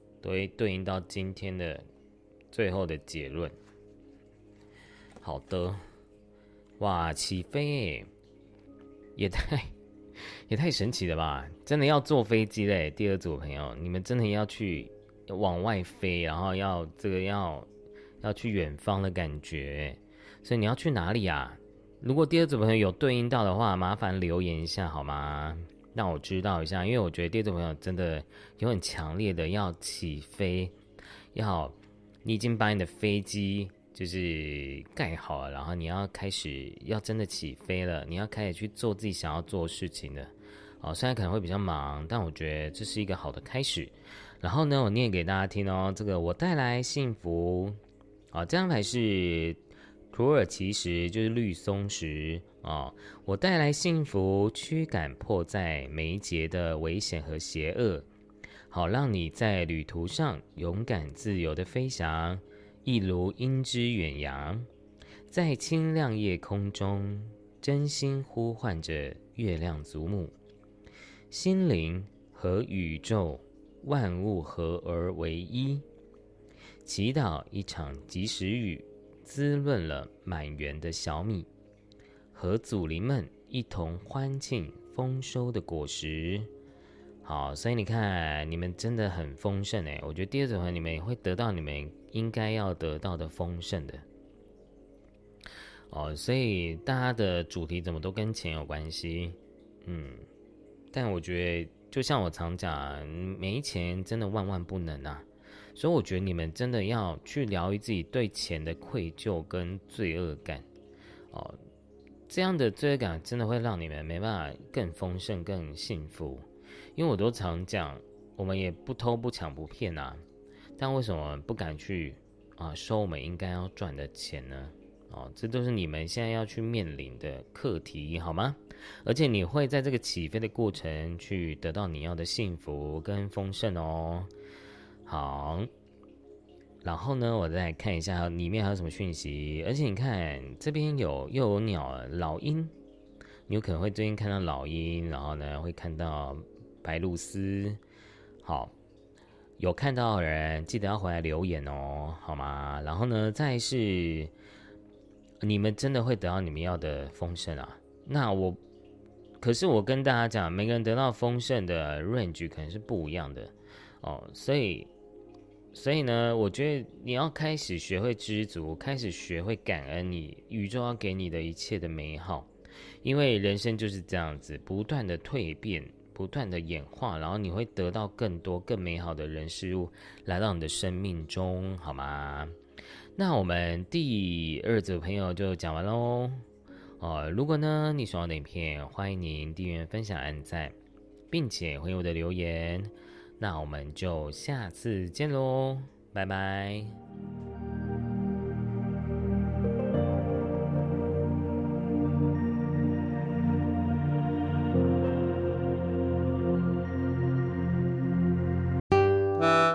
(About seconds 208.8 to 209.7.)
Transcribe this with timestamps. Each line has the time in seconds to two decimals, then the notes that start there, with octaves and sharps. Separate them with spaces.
208.92 G2 G4
209.38 E3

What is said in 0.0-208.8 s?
都会对应到今天的最后的结论。好的，哇，起飞，也太。也太神奇了吧！真的要坐飞机嘞，第二组朋友，你们真的要去往外飞，然后要这个要要去远方的感觉，所以你要去哪里啊？如果第二组朋友有对应到的话，麻烦留言一下好吗？让我知道一下，因为我觉得第二组朋友真的有很强烈的要起飞，要你已经把你的飞机。就是盖好了，然后你要开始要真的起飞了，你要开始去做自己想要做的事情的。哦，虽然可能会比较忙，但我觉得这是一个好的开始。然后呢，我念给大家听哦。这个我带来幸福啊，这张牌是土耳其石，就是绿松石啊。我带来幸福，驱赶迫在眉睫的危险和邪恶。好让你在旅途上勇敢自由的飞翔，一如鹰之远扬，在清亮夜空中真心呼唤着月亮祖母，心灵和宇宙万物合而为一，祈祷一场及时雨滋润了满园的小米，和祖灵们一同欢庆丰收的果实。好，所以你看，你们真的很丰盛诶。我觉得第二组合你们会得到你们应该要得到的丰盛的。哦，所以大家的主题怎么都跟钱有关系？嗯，但我觉得就像我常讲，没钱真的万万不能啊。所以我觉得你们真的要去疗愈自己对钱的愧疚跟罪恶感。哦，这样的罪恶感真的会让你们没办法更丰盛、更幸福。因为我都常讲，我们也不偷不抢不骗呐，但为什么不敢去啊收我们应该要赚的钱呢？哦，这都是你们现在要去面临的课题，好吗？而且你会在这个起飞的过程去得到你要的幸福跟丰盛哦。好，然后呢，我再看一下里面还有什么讯息。而且你看这边有又有鸟老鹰，你有可能会最近看到老鹰，然后呢会看到。白露丝，好，有看到的人记得要回来留言哦，好吗？然后呢，再是你们真的会得到你们要的丰盛啊？那我，可是我跟大家讲，每个人得到丰盛的 range 可能是不一样的 哦，所以，所以呢，我觉得你要开始学会知足，开始学会感恩你宇宙要给你的一切的美好，因为人生就是这样子，不断的蜕变。不断的演化，然后你会得到更多更美好的人事物来到你的生命中，好吗？那我们第二组朋友就讲完喽。哦，如果呢你喜欢的影片，欢迎您订阅、分享、按赞，并且回我的留言。那我们就下次见喽，拜拜。